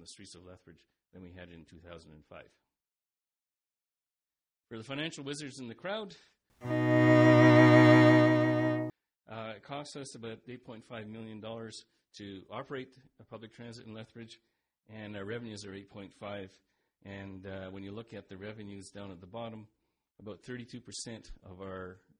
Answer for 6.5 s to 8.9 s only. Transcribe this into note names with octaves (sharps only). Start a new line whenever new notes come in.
B2 D#4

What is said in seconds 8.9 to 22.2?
uh, it costs us about $8.5 million to operate public transit in Lethbridge, and our revenues are 8.5. And uh, when you look at the revenues down at the bottom, about 32% of our